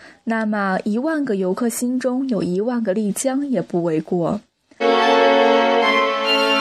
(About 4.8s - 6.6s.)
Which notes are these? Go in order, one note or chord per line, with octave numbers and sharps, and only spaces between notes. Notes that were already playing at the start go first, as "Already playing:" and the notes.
Already playing: A#3 C#4 F#4 A4
A5
A#5
A3 C#4 A4 C6
F6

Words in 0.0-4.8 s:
那么一万个游客心中有一万个丽江也不为过。